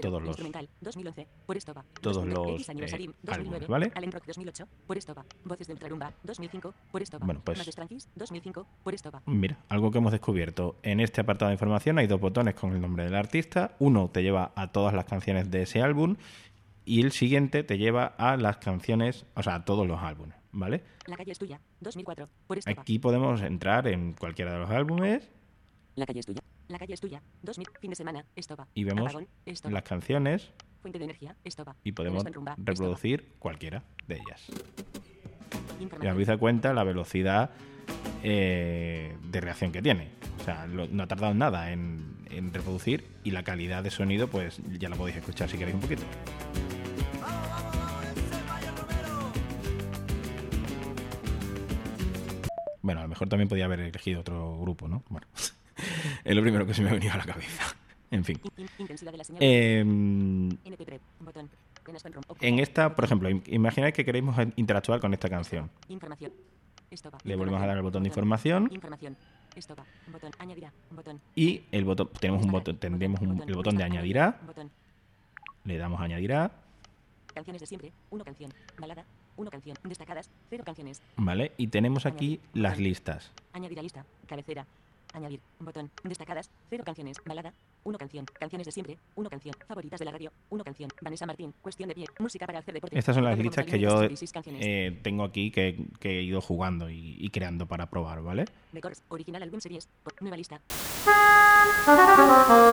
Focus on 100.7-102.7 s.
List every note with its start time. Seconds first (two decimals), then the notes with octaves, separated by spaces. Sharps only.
101.07 G#4
101.87 D4
101.97 F#4
102.07 G4
102.17 C#4
102.28 C4
102.48 A#3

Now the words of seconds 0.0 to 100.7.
todos los... Instrumental. 2011. Por estopa. Todos 2.0. los, eh, 2009. álbumes, ¿vale? Allen Rock 2008. Por estopa. Voces de Ultrarumba. 2005. Por estopa. Bueno, pues- Más Francis. 2005. Por estopa. Mira, algo que hemos descubierto. En este apartado de información hay dos botones con el nombre del artista. Uno te lleva a todas las canciones de ese álbum y el siguiente te lleva a las canciones, o sea, a todos los álbumes, ¿vale? La calle es tuya. 2004. Por estopa. Aquí podemos entrar en cualquiera de los álbumes La calle es tuya. La calle es tuya. 2000. Fin de semana. Estopa. y vemos Apagón. Estopa. las canciones Fuente de energía. Estopa. y podemos rumba, reproducir cualquiera de ellas. estopa. Y habéis dado cuenta la velocidad eh, de reacción que tiene. O sea, lo- no ha tardado nada en, en reproducir y la calidad de sonido, pues ya la podéis escuchar si queréis un poquito. Bueno, a lo mejor también podía haber elegido otro grupo, ¿no? Bueno, es lo primero que se me ha venido a la cabeza. En fin. Eh, en esta, por ejemplo, im- imagináis que queremos interactuar con esta canción. Le volvemos a dar al botón de información. Y el botón, tenemos un botón, tendremos un- el botón de añadirá. Le damos a añadirá. Canciones de siempre. Uno canción. Balada. Una canción. Destacadas. Cero canciones. ¿Vale? Y tenemos aquí las listas. Añadir a lista. Cabecera. Añadir. Botón. Destacadas. Cero canciones. Balada. Uno canción. Canciones de siempre. Uno canción. Favoritas de la radio. Uno canción. Vanessa Martín. Cuestión de pie. Música para hacer deporte. Estas son las listas que yo 66 canciones. eh, tengo aquí que, que he ido jugando y, y creando para probar, ¿vale? Records. Original álbum series. Por- nueva lista.